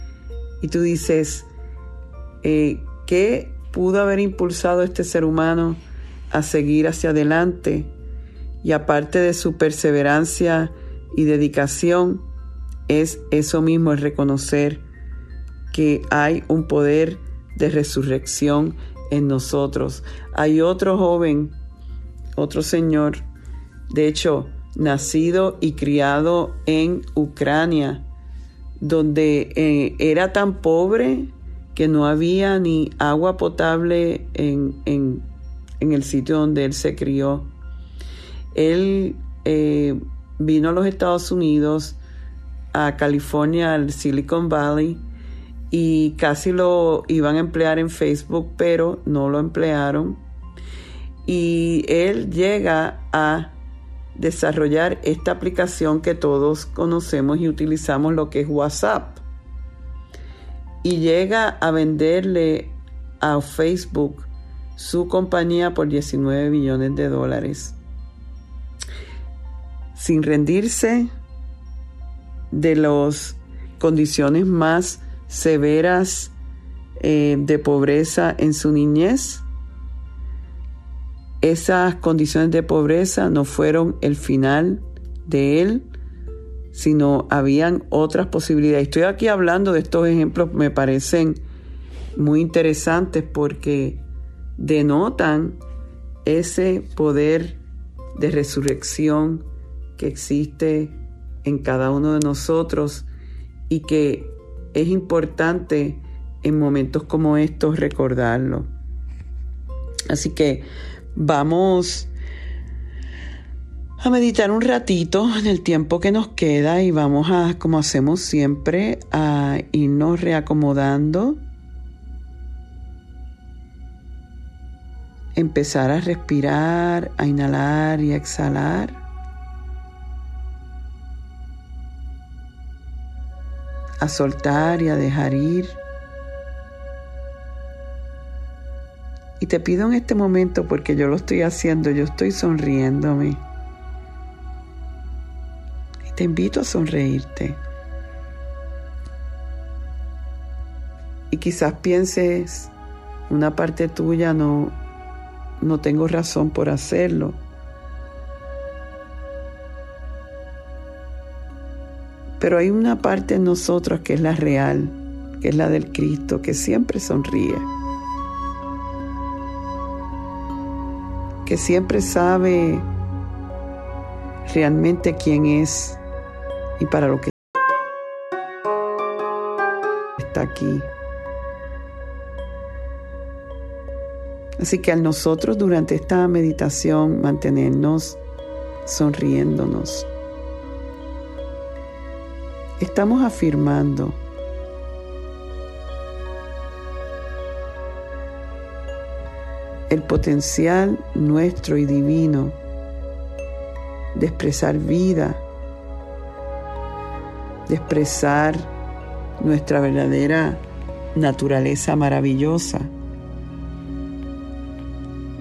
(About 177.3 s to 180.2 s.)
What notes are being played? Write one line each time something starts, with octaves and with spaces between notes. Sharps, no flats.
C5
C#5
F#4
G#3
D6
G#4
G4
G#4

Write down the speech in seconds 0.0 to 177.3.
Y tú dices, eh, ¿qué pudo haber impulsado este ser humano a seguir hacia adelante? y aparte de su perseverancia y dedicación, es eso mismo, el reconocer que hay un poder de resurrección en nosotros. Hay otro joven, otro señor, de hecho, nacido y criado en Ucrania, donde eh, era tan pobre que no había ni agua potable en, en, el sitio donde él se crió. Él eh, vino a los Estados Unidos, a California, al Silicon Valley, y casi lo iban a emplear en Facebook, pero no lo emplearon. Y él llega a desarrollar esta aplicación que todos conocemos y utilizamos, lo que es WhatsApp. Y llega a venderle a Facebook su compañía por 19 billones de dólares. Sin rendirse de las condiciones más severas eh, de pobreza en su niñez, esas condiciones de pobreza no fueron el final de él, sino habían otras posibilidades. Estoy aquí hablando de estos ejemplos, me parecen muy interesantes porque denotan ese poder de resurrección que existe en cada uno de nosotros y que es importante en momentos como estos recordarlo. Así que Vamos a meditar un ratito en el tiempo que nos queda y vamos a, como hacemos siempre, a irnos reacomodando. Empezar a respirar, a inhalar y a exhalar. A soltar y a dejar ir. Y te pido en este momento, porque yo lo estoy haciendo, yo estoy sonriéndome. Y te invito a sonreírte. Y quizás pienses, una parte tuya no, no tengo razón por hacerlo. Pero hay una parte en nosotros que es la real, que es la del Cristo, que siempre sonríe. que siempre sabe realmente quién es y para lo que